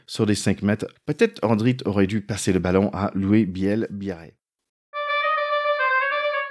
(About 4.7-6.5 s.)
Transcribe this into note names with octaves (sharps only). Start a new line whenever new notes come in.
D5
D5
D#5
D5
D5
D5
C5
C5
C#5
D5
D5
C#5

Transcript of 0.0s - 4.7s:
sur les 5 mètres. Peut-être Andrit aurait dû passer le ballon à Louis Biel Biarré.